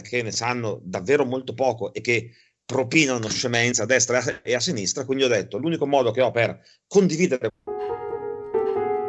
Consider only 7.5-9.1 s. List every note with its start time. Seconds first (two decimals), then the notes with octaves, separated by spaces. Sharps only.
7.67 F#4 G#4
7.89 G#4 A#4
8.10 G#4 A#4
8.54 G4 A4
8.75 F#4 G#4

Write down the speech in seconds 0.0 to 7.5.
che ne sanno davvero molto poco e che propinano scemenza a destra e a sinistra, quindi ho detto l'unico modo che ho per condividere